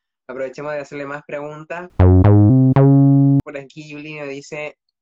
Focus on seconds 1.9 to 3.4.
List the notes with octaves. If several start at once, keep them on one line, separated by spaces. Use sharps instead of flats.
F#2
G#2
C3
C#3